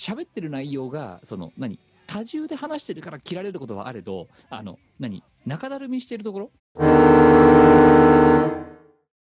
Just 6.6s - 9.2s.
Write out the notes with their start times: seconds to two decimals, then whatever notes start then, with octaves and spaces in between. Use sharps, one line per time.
6.78 E2 D3 D#3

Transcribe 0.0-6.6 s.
喋ってる内容がその何？多重で話してるから切られることはあれどあの何？中だるみしてるところ？